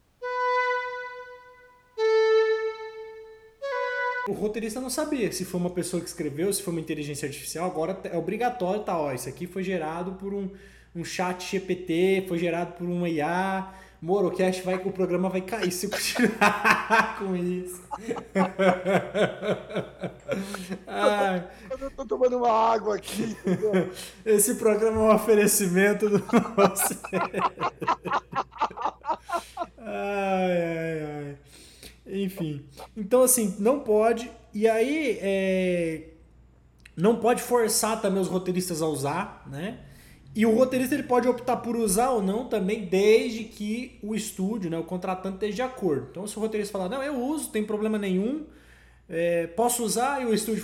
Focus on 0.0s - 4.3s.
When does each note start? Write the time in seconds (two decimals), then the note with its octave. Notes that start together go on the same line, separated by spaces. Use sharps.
0.21 B4
1.97 A4
3.62 C#5
3.72 B4